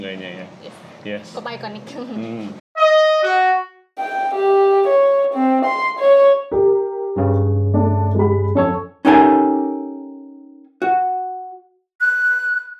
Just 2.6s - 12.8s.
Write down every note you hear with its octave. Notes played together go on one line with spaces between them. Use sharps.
D#5
F#4
G5
G4
C#5
C4
C6
C#5
G4 A#4
G2 C#3
A3 D4
G#3 G4 B5
F2 C#4 A4 C#5
C#4 D#4 G4 A4 A#4 G#5
F#4
F#6